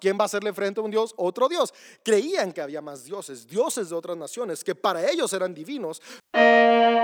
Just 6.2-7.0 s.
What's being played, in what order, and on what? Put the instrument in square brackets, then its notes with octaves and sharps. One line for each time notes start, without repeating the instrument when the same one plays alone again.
[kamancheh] A#3 [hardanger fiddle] D#5